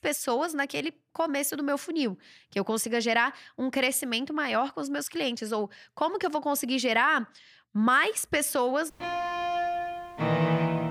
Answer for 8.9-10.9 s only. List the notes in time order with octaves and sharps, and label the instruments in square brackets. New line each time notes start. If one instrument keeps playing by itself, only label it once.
[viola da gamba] F4
A#2 D#3 E3